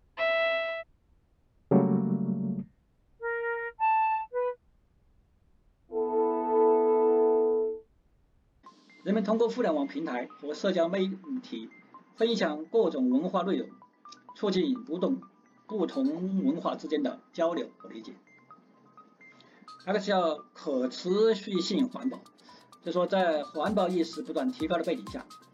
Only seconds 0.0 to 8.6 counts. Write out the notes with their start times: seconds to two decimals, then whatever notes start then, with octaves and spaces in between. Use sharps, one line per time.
0.18 E5
1.71 C#3 F#3 G3 A3 A#3
3.20 A#4
3.80 A5
4.32 B4
5.91 B3 E4 A4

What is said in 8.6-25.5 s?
人们通过互联网平台和社交媒体分享各种文化内容，促进不同不同文化之间的交流和理解。那个叫可持续性环保，就说在环保意识不断提高的背景下，